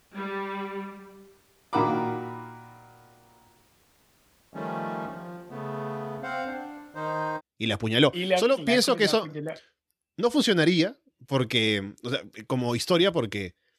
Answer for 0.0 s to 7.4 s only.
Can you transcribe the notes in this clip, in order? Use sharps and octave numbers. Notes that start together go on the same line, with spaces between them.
G3
A#2 D#3 F#4 A#4 B5 D6
D#3 F3 G3 A3 C#4
F3
C#3 A3 B3
C4 C5 F5 F#5
D4
D#3 D#4 C5